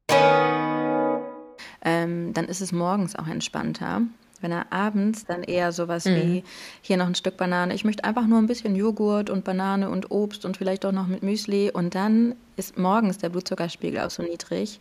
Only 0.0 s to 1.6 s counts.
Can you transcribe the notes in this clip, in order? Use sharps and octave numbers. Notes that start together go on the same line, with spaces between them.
D#3 B3 C#4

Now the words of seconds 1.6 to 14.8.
ähm, dann ist es morgens auch entspannter. Wenn er abends dann eher sowas mhm. wie hier noch ein Stück Banane, ich möchte einfach nur ein bisschen Joghurt und Banane und Obst und vielleicht auch noch mit Müsli und dann ist morgens der Blutzuckerspiegel auch so niedrig.